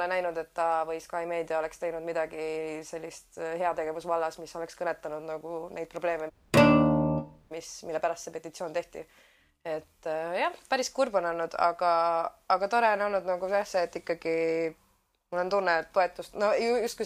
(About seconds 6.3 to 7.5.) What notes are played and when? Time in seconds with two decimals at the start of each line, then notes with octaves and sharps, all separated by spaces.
6.54 D#2 D4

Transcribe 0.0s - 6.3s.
ole näinud, et ta või Sky Media oleks teinud midagi sellist äh, heategevusvallas, mis oleks kõnetanud nagu neid probleeme,